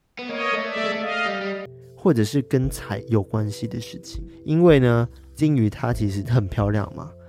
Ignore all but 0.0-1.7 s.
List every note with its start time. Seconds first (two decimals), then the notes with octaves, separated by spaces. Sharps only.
0.19 B3
0.29 A#3 C#5 D#5
0.53 A3
0.66 D5 E5
0.77 A3
0.85 G#3
0.92 A3
1.01 D#5 F5
1.26 G3
1.41 G3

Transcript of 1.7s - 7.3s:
或者是跟财有关系的事情。因为呢，金鱼它其实很漂亮嘛，